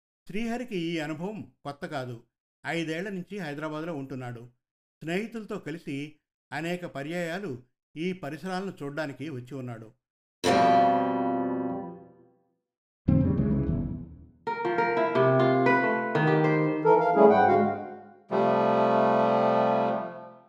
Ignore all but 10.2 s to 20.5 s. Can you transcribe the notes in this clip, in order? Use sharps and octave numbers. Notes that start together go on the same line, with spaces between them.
F2 B2 D#3 F3 G3
F2 A#2 D#3 C4
C#3 G3
C2 C#3 E3 G#3
C2 C#3 E3
D#1 E2
A#4
F3
A#4
E4
C3
F4
B4
A3
D#3
G4
C5
E3 A4 A#4
F5
G3 A3 C#4 E4 G#4
G#2 F#5 G5
D3 G#3 F#4 F5
C3 F3 G3 A3